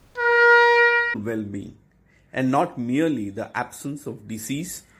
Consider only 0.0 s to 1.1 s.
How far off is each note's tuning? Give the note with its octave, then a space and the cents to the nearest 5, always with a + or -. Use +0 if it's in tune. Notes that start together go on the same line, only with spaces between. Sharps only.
A#4 +30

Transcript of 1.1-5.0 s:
well being, and not merely the absence of disease